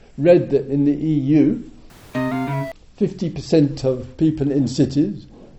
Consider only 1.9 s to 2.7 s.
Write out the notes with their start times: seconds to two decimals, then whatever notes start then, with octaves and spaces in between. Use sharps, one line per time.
2.14 C3 D#5
2.32 C3 F5
2.48 C#3 F5
2.53 E5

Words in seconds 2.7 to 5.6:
50% of people in cities